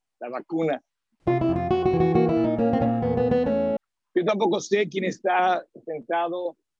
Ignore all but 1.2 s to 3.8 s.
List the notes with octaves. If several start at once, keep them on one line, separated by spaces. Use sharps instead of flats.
C3 F4
E4
F2
F4
F2 F#4
F#4
E3
F#4
A#3 F#4
E4
A#2
D#4
A#3 C#4
C4
A#2 C#4
C4
E2 B3
B3
E2
B3
A3 C#4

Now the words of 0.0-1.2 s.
la vacuna.